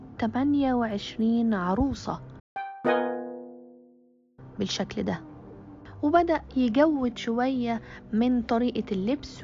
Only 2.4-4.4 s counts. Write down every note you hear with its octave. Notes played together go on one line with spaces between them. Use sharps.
G5
B3 F4 A#4 D#5 F#5 G#5